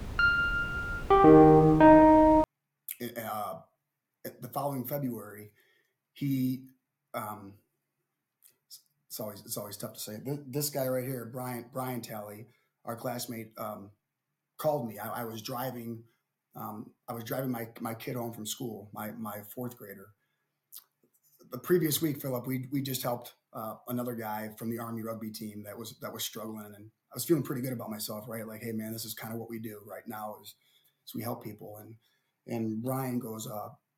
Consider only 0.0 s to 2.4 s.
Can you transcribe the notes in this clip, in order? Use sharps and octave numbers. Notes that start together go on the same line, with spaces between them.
F6
G4
D#3
D#4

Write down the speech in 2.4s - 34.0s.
uh, the following February, he, um, it's always it's always tough to say. This guy right here, Brian Brian Talley, our classmate, um, called me. I, I was driving um, I was driving my my kid home from school, my my fourth grader. The previous week, Philip, we we just helped uh, another guy from the Army rugby team that was that was struggling, and I was feeling pretty good about myself, right? Like, hey man, this is kind of what we do right now is, is we help people. And and Brian goes, uh,